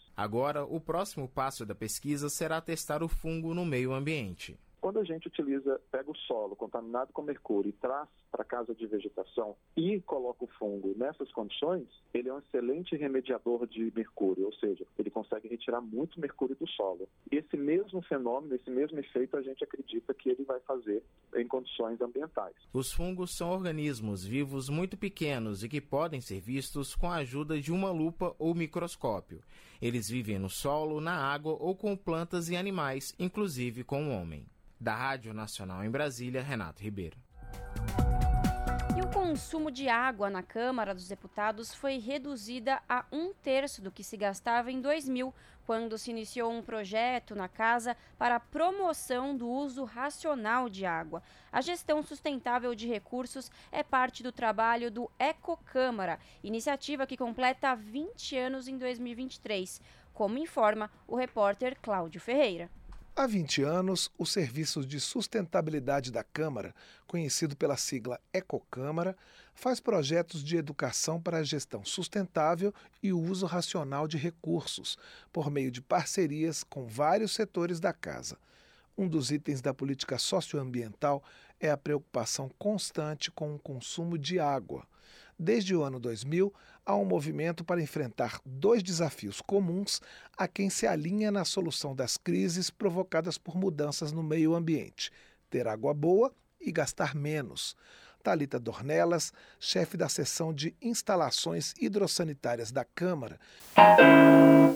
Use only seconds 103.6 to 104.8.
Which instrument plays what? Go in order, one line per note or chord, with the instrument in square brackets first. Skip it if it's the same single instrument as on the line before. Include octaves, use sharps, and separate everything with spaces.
[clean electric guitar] F2 D#5 G#5 A#5
D#3 C#4 E4 A#4 C5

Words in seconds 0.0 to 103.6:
Agora, o próximo passo da pesquisa será testar o fungo no meio ambiente. Quando a gente utiliza, pega o solo contaminado com mercúrio e traz para casa de vegetação e coloca o fungo nessas condições, ele é um excelente remediador de mercúrio, ou seja, ele consegue retirar muito mercúrio do solo. Esse mesmo fenômeno, esse mesmo efeito, a gente acredita que ele vai fazer em condições ambientais. Os fungos são organismos vivos muito pequenos e que podem ser vistos com a ajuda de uma lupa ou microscópio. Eles vivem no solo, na água ou com plantas e animais, inclusive com o homem. Da Rádio Nacional em Brasília, Renato Ribeiro. E o consumo de água na Câmara dos Deputados foi reduzida a um terço do que se gastava em 2000, quando se iniciou um projeto na casa para a promoção do uso racional de água. A gestão sustentável de recursos é parte do trabalho do Ecocâmara, iniciativa que completa 20 anos em 2023, como informa o repórter Cláudio Ferreira. Há 20 anos, o Serviço de Sustentabilidade da Câmara, conhecido pela sigla Ecocâmara, faz projetos de educação para a gestão sustentável e o uso racional de recursos, por meio de parcerias com vários setores da casa. Um dos itens da política socioambiental é a preocupação constante com o consumo de água. Desde o ano 2000, há um movimento para enfrentar dois desafios comuns a quem se alinha na solução das crises provocadas por mudanças no meio ambiente: ter água boa e gastar menos. Talita Dornelas, chefe da seção de instalações hidrossanitárias da Câmara,